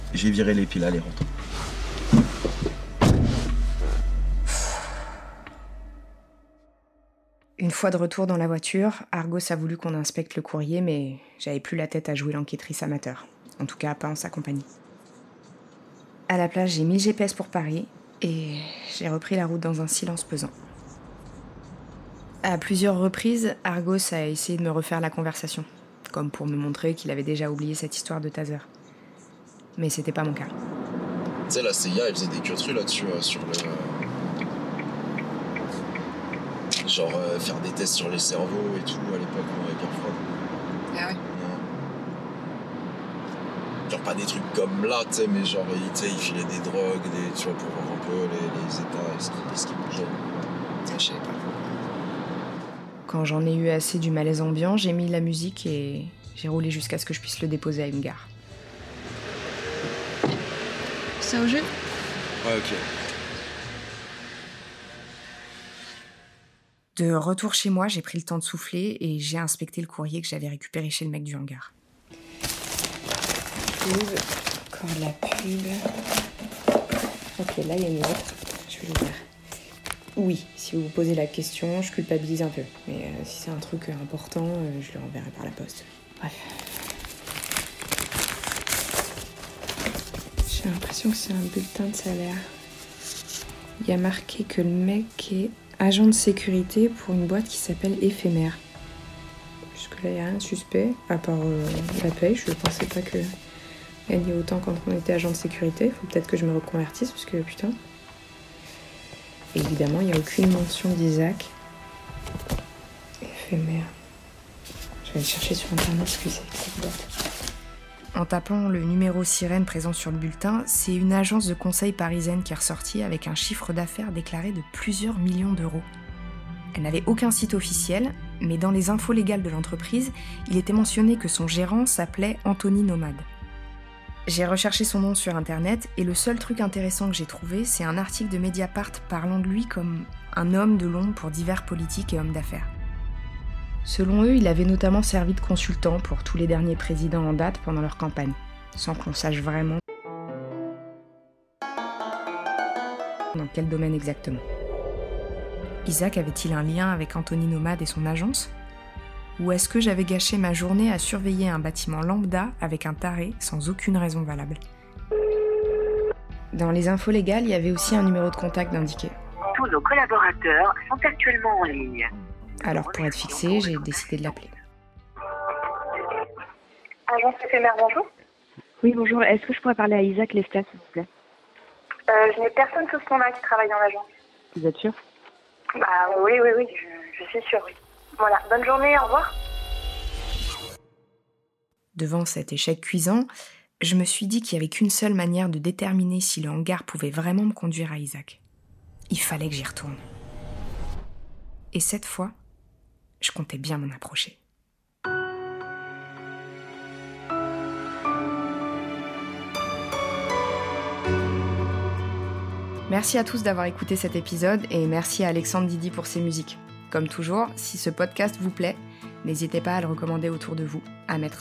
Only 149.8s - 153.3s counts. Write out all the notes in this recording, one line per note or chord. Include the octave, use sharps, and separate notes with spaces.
A4
E3
C3
E4
C#4
A#3
A3
F5
F3
G5
F#5
B3
E5
G#4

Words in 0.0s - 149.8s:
j'ai viré les piles, allez, rentre. Fois de retour dans la voiture, Argos a voulu qu'on inspecte le courrier, mais j'avais plus la tête à jouer l'enquêtrice amateur. En tout cas, pas en sa compagnie. À la place, j'ai mis GPS pour Paris et j'ai repris la route dans un silence pesant. À plusieurs reprises, Argos a essayé de me refaire la conversation, comme pour me montrer qu'il avait déjà oublié cette histoire de taser. Mais c'était pas mon cas. Tu la CIA, elle faisait des là-dessus, euh, sur le. Genre euh, faire des tests sur les cerveaux et tout à l'époque on avait guerre froide. Ah ouais. Ouais. Genre pas des trucs comme là, tu sais, mais genre, il, tu sais, il filait des drogues, des, tu vois, pour voir un peu les, les états, ce qui, ce qui bougeait. Ça, je savais pas. Quand j'en ai eu assez du malaise ambiant, j'ai mis la musique et j'ai roulé jusqu'à ce que je puisse le déposer à une gare. C'est au jeu? Ouais, ok. De retour chez moi, j'ai pris le temps de souffler et j'ai inspecté le courrier que j'avais récupéré chez le mec du hangar. Encore la pub. Ok, là il y a une lettre. Je vais l'ouvrir. Oui, si vous vous posez la question, je culpabilise un peu. Mais euh, si c'est un truc euh, important, euh, je le renverrai par la poste. Bref. J'ai l'impression que c'est un bulletin de salaire. Il y a marqué que le mec est agent de sécurité pour une boîte qui s'appelle Éphémère. Jusque-là, il n'y a rien de suspect, à part euh, la paye. Je ne pensais pas que gagner autant quand on était agent de sécurité. Faut peut-être que je me reconvertisse, parce que putain. Évidemment, il n'y a aucune mention d'Isaac. Éphémère. Je vais le chercher sur internet ce que c'est cette boîte. En tapant le numéro sirène présent sur le bulletin, c'est une agence de conseil parisienne qui est ressortie avec un chiffre d'affaires déclaré de plusieurs millions d'euros. Elle n'avait aucun site officiel, mais dans les infos légales de l'entreprise, il était mentionné que son gérant s'appelait Anthony Nomade. J'ai recherché son nom sur internet et le seul truc intéressant que j'ai trouvé, c'est un article de Mediapart parlant de lui comme un homme de l'ombre pour divers politiques et hommes d'affaires. Selon eux, il avait notamment servi de consultant pour tous les derniers présidents en date pendant leur campagne, sans qu'on sache vraiment